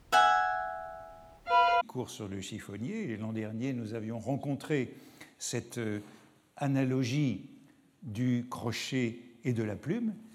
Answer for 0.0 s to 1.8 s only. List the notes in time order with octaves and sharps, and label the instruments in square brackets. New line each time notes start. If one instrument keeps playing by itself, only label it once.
[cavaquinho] E5 F#5 G#5
[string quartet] B4 F5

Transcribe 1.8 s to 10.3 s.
cours sur le chiffonnier. L'an dernier, nous avions rencontré cette euh, analogie du crochet et de la plume,